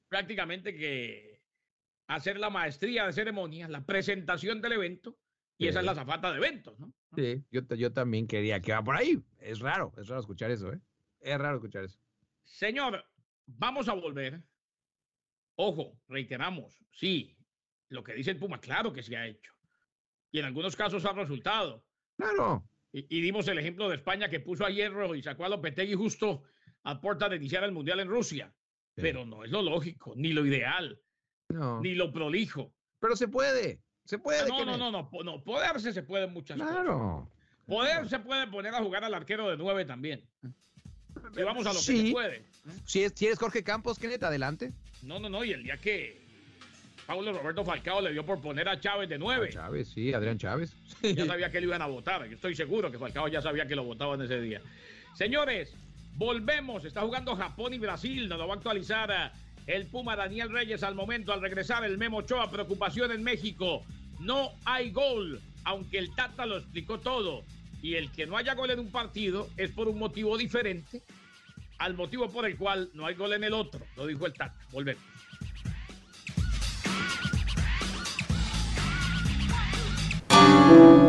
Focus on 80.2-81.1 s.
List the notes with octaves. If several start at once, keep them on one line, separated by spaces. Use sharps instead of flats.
G2 C#3 F#3 D4
E3